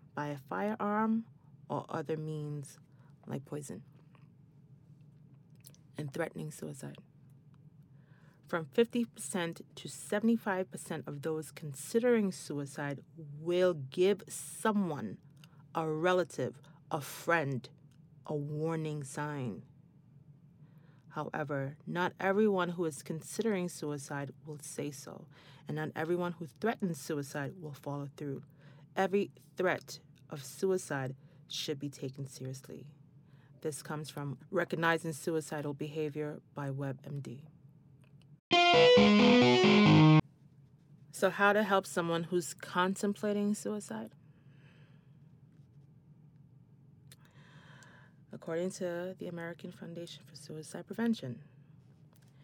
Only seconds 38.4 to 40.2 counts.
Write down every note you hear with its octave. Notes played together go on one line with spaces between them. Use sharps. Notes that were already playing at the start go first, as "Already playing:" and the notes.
F4
B4
G#3
B3
F#4
G#3
D#3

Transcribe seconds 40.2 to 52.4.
So, how to help someone who's contemplating suicide? According to the American Foundation for Suicide Prevention,